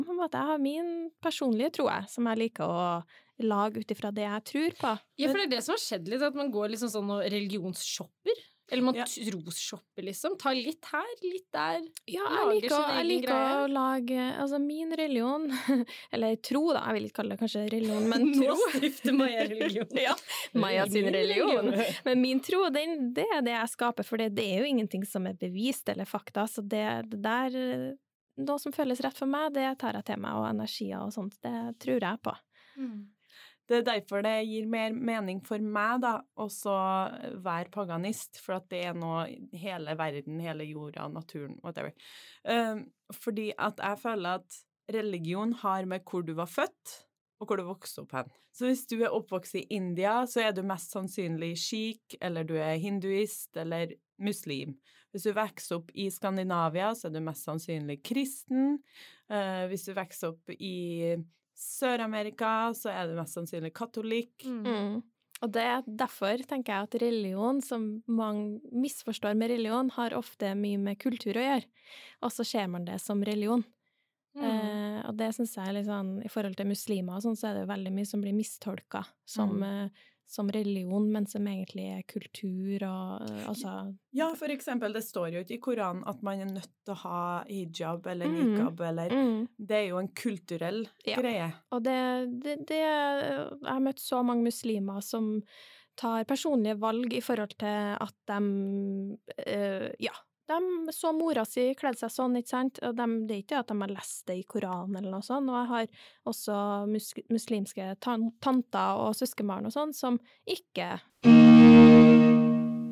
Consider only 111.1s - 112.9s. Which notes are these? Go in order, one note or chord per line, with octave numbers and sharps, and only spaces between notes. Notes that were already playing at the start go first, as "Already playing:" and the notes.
D#3 A#3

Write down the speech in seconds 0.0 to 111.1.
på en måte. Jeg har min personlige tro, jeg, som jeg liker å lage ut ifra det jeg tror på. Ja, for det er det som har skjedd litt, at man går liksom sånn og religionsshopper. Eller man Ja. trosshopper, liksom. Ta litt her, litt der. Ja, jeg liker, jeg liker å lage Altså, min religion Eller tro, da. Jeg vil ikke kalle det kanskje religion, men tro. Nå stifter Maja religion. ja, Maja sin religion. Men min tro, den, det er det jeg skaper, for det, det er jo ingenting som er bevist eller fakta. Så det, det der Noe som føles rett for meg, det tar jeg til meg, og energier og sånt. Det tror jeg på. Mm. Det er derfor det gir mer mening for meg, da, også være paganist, for at det er nå hele verden, hele jorda, naturen, whatever. Um, fordi at jeg føler at religion har med hvor du var født, og hvor du vokste opp hen. Så hvis du er oppvokst i India, så er du mest sannsynlig sjik, eller du er hinduist, eller muslim. Hvis du vokser opp i Skandinavia, så er du mest sannsynlig kristen. Eh, hvis du vokser opp i Sør-Amerika, så er du mest sannsynlig katolikk. Mm. Og det er derfor tenker jeg at religion, som mange misforstår med religion, har ofte mye med kultur å gjøre. Og så ser man det som religion. Mm. Eh, og det syns jeg er litt sånn I forhold til muslimer og sånn, så er det jo veldig mye som blir mistolka som, Mm. eh, som religion, men som egentlig er kultur og eh, altså Ja, for eksempel, det står jo ikke i Koranen at man er nødt til å ha hijab eller Mm. eller mm. Det er jo en kulturell Ja. greie. Og det, det, det Jeg har møtt så mange muslimer som tar personlige valg i forhold til at de eh, Ja, de så mora si kledde seg sånn, ikke sant, de, det er ikke at de har lest det i Koranen eller noe sånt, og jeg har også mus muslimske tan tanter og søskenbarn og sånn som ikke